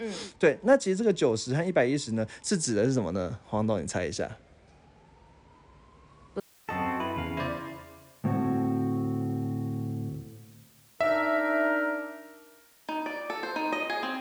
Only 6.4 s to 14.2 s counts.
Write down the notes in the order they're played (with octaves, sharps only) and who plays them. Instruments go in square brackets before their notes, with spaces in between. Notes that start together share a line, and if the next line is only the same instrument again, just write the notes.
[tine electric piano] F#2 D#5 A5 [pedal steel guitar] C4 F#4 A4
[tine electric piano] E4 [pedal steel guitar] B4
[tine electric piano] E2 [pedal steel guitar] C#3 F5
[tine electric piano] E4 C5 D5
[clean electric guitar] D2 A2 C4 F#4
[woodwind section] D4 D#4 A#4 [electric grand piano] E5
[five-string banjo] D#4
D5
A4
C5
D#4
D#5
G#4
C4